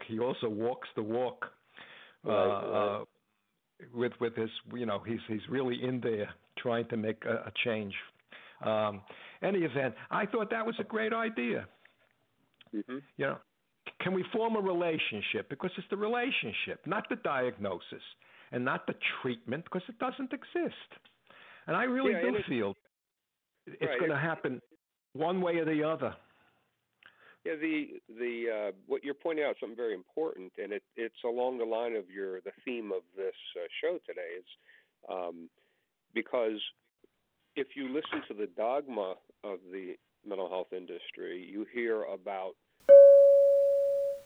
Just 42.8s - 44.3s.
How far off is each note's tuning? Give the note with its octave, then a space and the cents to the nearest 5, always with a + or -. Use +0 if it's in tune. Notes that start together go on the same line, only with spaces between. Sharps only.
C#5 +15